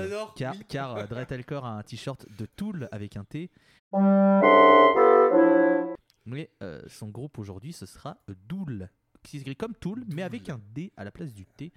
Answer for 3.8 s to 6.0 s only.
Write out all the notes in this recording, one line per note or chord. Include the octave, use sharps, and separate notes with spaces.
G3
C2 C#3 D4 E5 F#5 C6
B3 F4 G4 A4
F3 F#3 D4 E4